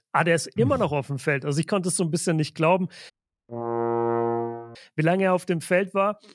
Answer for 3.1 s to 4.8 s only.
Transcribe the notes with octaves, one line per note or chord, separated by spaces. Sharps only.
A#2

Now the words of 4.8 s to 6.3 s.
wie lange er auf dem Feld war.